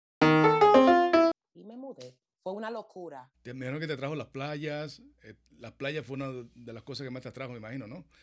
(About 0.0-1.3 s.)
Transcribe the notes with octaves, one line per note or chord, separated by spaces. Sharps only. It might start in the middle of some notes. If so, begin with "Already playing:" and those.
D#3
A4
G#4
C4
F4
E4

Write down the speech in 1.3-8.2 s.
y me mudé fue una locura. Me imagino que te trajo las playas. Eh, las playas fue una de las cosas que más te trajo, me imagino, ¿no?